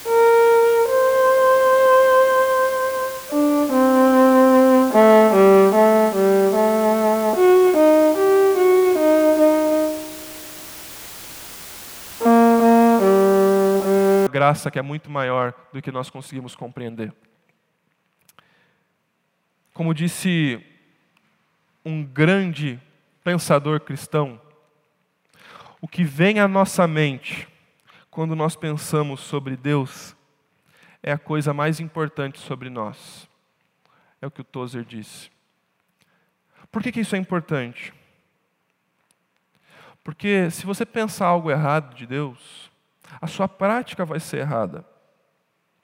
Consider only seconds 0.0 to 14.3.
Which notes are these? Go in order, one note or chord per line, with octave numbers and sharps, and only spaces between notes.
A#4
C5
D4
C4
A3
G3
A3
G3
A3
F#4
D#4
G4
F#4
D#4
D#4
A#3
A#3
G3
G3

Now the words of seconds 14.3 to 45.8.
graça que é muito maior do que nós conseguimos compreender. Como disse um grande pensador cristão, o que vem à nossa mente quando nós pensamos sobre Deus é a coisa mais importante sobre nós. É o que o Tozer disse. Por que, que isso é importante? Porque se você pensar algo errado de Deus, a sua prática vai ser errada.